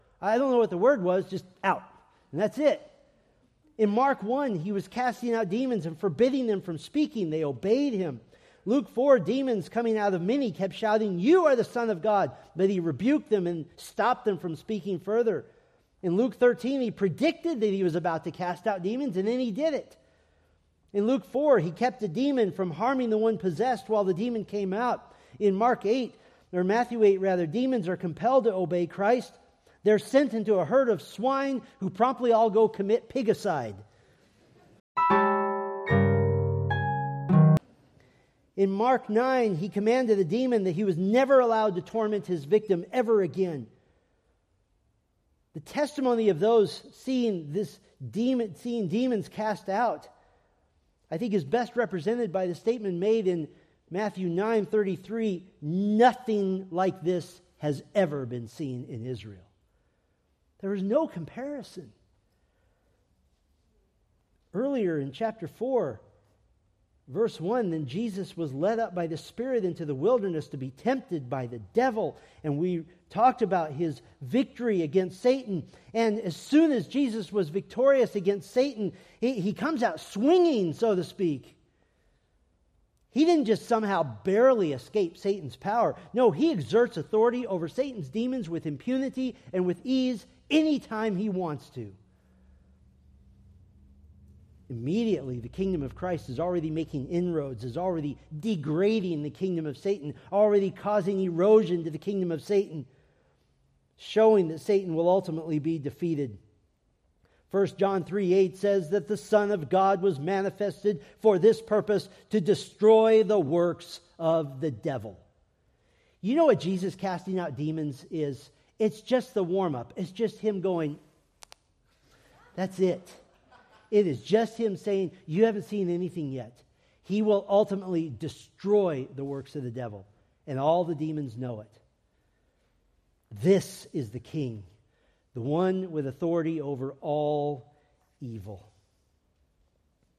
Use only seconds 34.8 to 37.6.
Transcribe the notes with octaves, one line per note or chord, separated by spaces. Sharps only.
B5 E6
G#3 G4 C#5 A5 C#6
G2 C#3 A#4 A#6 C#7
G#5
D#3 F#3